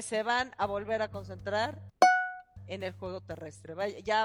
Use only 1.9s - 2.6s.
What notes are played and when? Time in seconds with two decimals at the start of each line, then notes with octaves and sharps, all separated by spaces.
2.02 F#5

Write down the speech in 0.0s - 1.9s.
se van a volver a concentrar